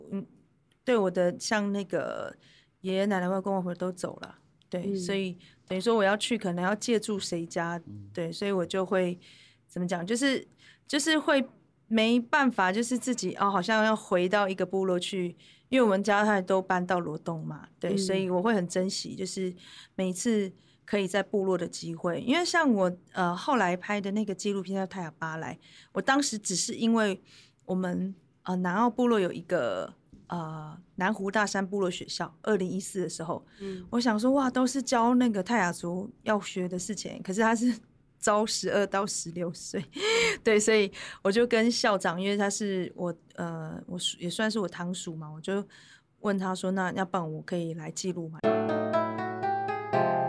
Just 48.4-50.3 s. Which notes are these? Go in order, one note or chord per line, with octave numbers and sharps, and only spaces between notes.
A2 F#3 A3 D4
D#4
E4
F#4
G4
G#4
C3 F3 G#3 G4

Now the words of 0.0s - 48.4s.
嗯，对我的像那个爷爷奶奶、外公外婆都走了。对，所以等于说我要去，可能要借住谁家？对，所以我就会怎么讲？就是就是会没办法，就是自己哦，好像要回到一个部落去，因为我们家他都搬到罗东嘛。对，所以我会很珍惜，就是每次可以在部落的机会。因为像我呃后来拍的那个纪录片叫《泰雅巴莱》，我当时只是因为我们呃南澳部落有一个。呃，南湖大山部落学校，二零一四的时候，嗯，我想说，哇，都是教那个泰雅族要学的事情，可是他是招十二到十六岁，对，所以我就跟校长，因为他是我，呃，我也算是我堂叔嘛，我就问他说，那要不然我可以来记录嘛？